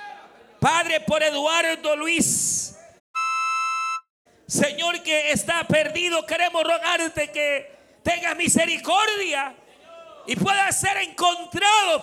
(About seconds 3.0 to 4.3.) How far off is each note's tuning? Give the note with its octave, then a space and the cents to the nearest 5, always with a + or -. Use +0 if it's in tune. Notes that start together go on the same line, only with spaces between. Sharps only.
C6 -10 E6 +0